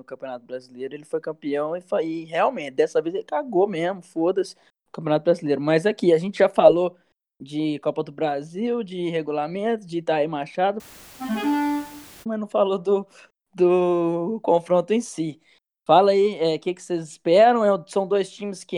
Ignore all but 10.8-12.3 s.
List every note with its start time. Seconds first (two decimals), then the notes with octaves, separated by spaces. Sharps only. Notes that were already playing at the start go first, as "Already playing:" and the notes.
11.21 C4
11.28 A3
11.36 G#4
11.43 D4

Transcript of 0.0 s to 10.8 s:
Campeonato Brasileiro, ele foi campeão e, foi, e realmente, dessa vez ele cagou mesmo, foda-se, Campeonato Brasileiro. Mas aqui, a gente já falou de Copa do Brasil, de regulamento, de Itaí Machado,